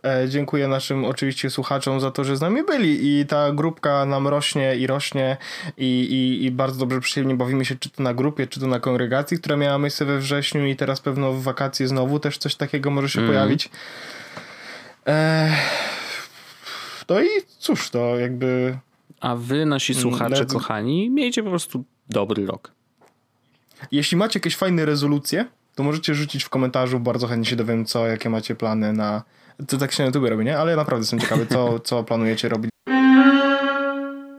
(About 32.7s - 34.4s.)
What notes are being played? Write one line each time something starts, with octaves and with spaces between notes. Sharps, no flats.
C4
C#4